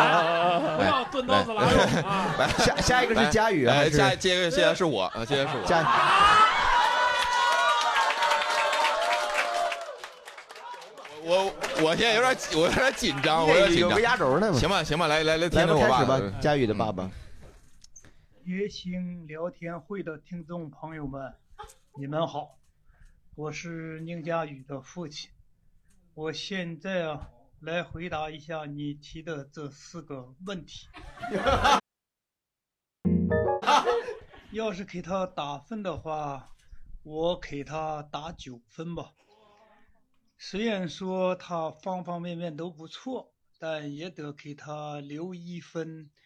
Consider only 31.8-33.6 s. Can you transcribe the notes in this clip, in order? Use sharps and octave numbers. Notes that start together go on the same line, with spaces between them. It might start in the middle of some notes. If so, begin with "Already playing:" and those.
F2 F3 F#3 G#3 A#3
E2 A2 G#4 A#4 D#5 A6
F#4 A#4 C#5 D5 G#5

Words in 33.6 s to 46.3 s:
要是给他打分的话，我给他打九分吧。虽然说他方方面面都不错，但也得给他留一分